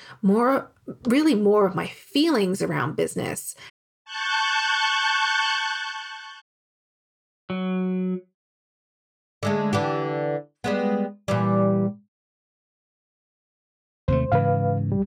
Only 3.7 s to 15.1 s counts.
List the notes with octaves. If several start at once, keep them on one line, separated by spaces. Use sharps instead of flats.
A5 C#6 F#6 G6
F#3
D3 G#3 A3
D3 E3 G4
G3 G#3 B3
A#2 E3 G3
D#2 C3 A3 C5
G#2 C#3 E3 B4 F5
C2 G3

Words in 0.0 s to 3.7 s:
more, really more of my feelings around business